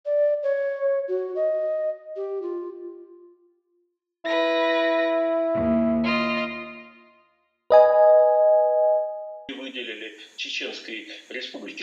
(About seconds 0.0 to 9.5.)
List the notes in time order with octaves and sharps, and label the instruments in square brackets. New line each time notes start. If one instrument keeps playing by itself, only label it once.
[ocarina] D5
C#5
F#4
D#5
G4
F4
[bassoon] E4 [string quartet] B4 A#6
[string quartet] D#2
F4 D#5
[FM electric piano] B4 D#5 G#5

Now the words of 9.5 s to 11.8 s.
выделили Чеченской республике.